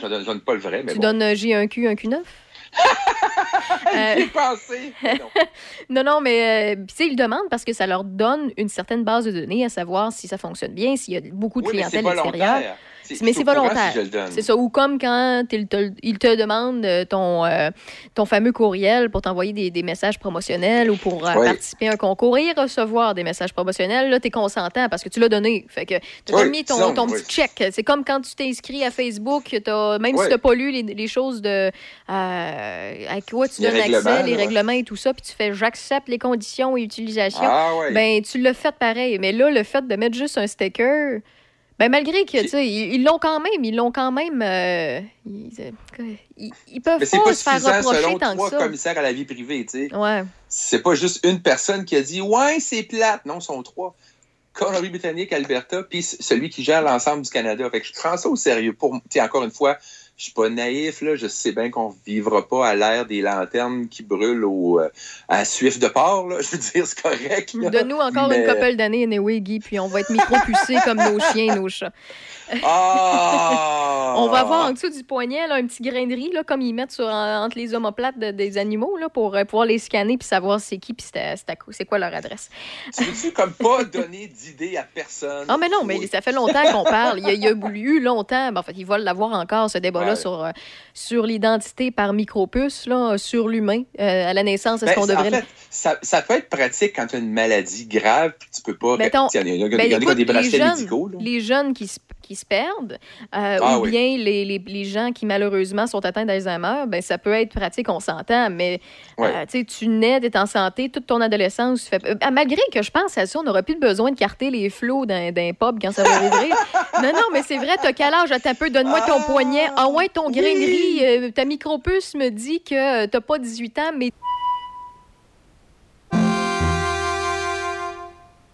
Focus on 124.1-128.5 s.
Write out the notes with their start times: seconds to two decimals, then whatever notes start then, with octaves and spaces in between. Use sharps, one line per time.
124.21 B5
126.13 F3 A3 C4 F4 G4
126.60 E2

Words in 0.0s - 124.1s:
Je donne, je donne pas le vrai, mais Tu bon. donnes euh, J1Q, un Q9? J'y ai pensé. non. Non, non, mais euh, tu sais, ils demandent parce que ça leur donne une certaine base de données à savoir si ça fonctionne bien, s'il y a beaucoup de Oui, clientèle extérieure. Mais c'est volontaire. si. C'est ça. Ou comme quand il te, il te demande euh, ton, euh, ton fameux courriel pour t'envoyer des, des messages promotionnels ou pour euh, Oui. participer à un concours et recevoir des messages promotionnels. Là, tu es consentant parce que tu l'as donné. Fait que tu as Oui, mis ton, disons, ton oui. petit check. C'est comme quand tu t'es inscrit à Facebook, même si tu n'as pas lu les, les choses de euh, à quoi tu Les donnes accès, les règlements et tout ça, puis tu fais j'accepte les conditions et utilisation. Ah. Ben, tu l'as fait pareil. Mais là, le fait de mettre juste un sticker, ben, malgré que, tu sais, ils l'ont quand même, ils l'ont quand même. euh, ils, euh, ils- ils peuvent mais pas, pas se faire reprocher selon tant trois que ça. commissaires à la vie privée, tu sais. Ouais. C'est pas juste une personne qui a dit Ouais, c'est plate. Non, ils sont trois. Colombie-Britannique, Alberta, puis celui qui gère l'ensemble du Canada. Fait que je prends ça au sérieux. Pour, tu sais, encore une fois, je suis pas naïf, là. Je sais bien qu'on vivra pas à l'ère des lanternes qui brûlent au, euh, à suif de porc, là. Je veux dire, c'est correct. Donne-nous encore une couple d'années, anyway, Guy, puis on va être micro-pucés comme nos chiens et nos chats. Ah! on va avoir en dessous du poignet là, un petit grain de riz, là, comme ils mettent sur, en- entre les omoplates de- des animaux, là, pour euh, pouvoir les scanner puis savoir c'est qui puis c'est quoi- leur adresse. Tu veux-tu comme pas donner d'idée à personne? Ah, mais non, mais ça fait longtemps qu'on parle. Il y a, il y a eu longtemps. ben, en fait, ils veulent l'avoir encore, ce débat-là, Ouais. sur, euh, sur l'identité par micropuce, là, sur l'humain. Euh, à la naissance, est-ce Ben, qu'on devrait. En fait, ça, ça peut être pratique quand tu as une maladie grave puis tu peux pas. Mettons, Il y a, il y en a- Ben, il y en a qui ont écoute, des bracelets jeunes, médicaux. là. les jeunes qui se, qui se perdent, euh, Ah ou oui. bien les, les, les gens qui malheureusement sont atteints d'Alzheimer, ben, ça peut être pratique, on s'entend, mais Ouais. euh, tu sais, tu nais, t'es en santé, toute ton adolescence, euh, malgré que je pense à ça, on n'aura plus besoin de carter les flots d'un d'un pub quand ça va rouvrir. non, non, mais c'est vrai, t'as quel âge? Attends un peu, donne-moi ton poignet. Ah ouais, ton grainerie, euh, ta micropuce me dit que t'as pas 18 ans, mais